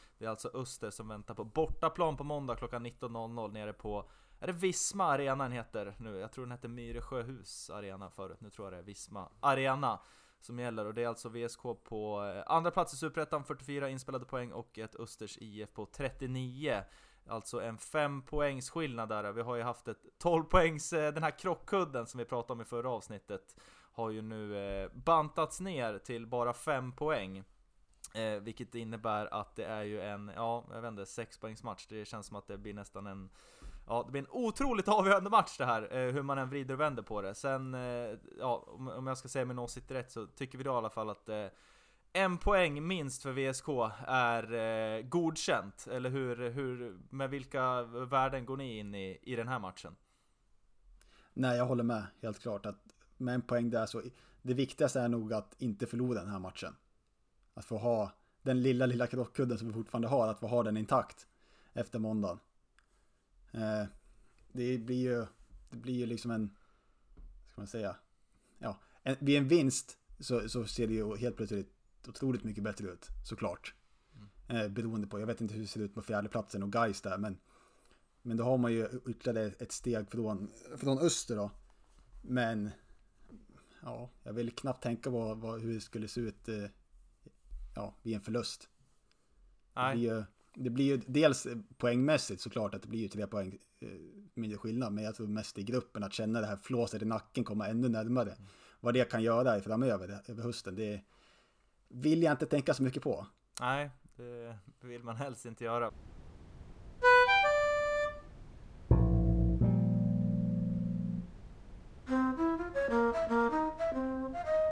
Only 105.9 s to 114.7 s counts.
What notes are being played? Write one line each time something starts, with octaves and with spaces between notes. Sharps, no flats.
B4
G5
D5
A#1 A2 E3
A#2 F3 G3
C4
E4
F4
C#5
A#3
E5
A#3
D#4
E5
C4
F5
D#5